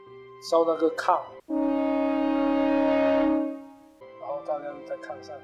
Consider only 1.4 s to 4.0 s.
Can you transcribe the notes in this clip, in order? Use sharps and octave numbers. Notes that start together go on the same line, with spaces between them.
C#4 D#4